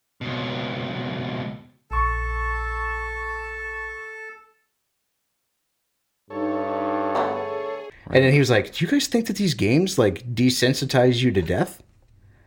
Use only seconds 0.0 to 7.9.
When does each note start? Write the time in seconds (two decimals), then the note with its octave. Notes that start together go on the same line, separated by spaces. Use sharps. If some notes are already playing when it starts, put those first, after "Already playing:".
0.21 C#2 B2
1.91 A#1 A4 A5 C#6
6.30 G2 D#4 A4 C#5
7.15 D3 A3 B3 G#4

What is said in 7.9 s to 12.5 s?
And then he was like, Do you guys think that these games like desensitize you to death?